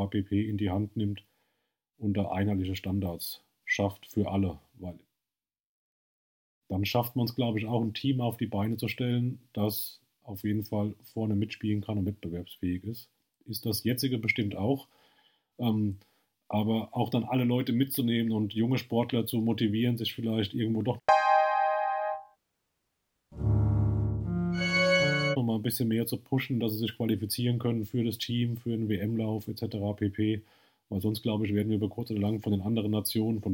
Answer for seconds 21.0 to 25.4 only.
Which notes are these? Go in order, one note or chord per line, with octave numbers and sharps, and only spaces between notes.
D#5 G5 G#5 C6
D2 G#2
F3
C#5 F#6 C#7
D3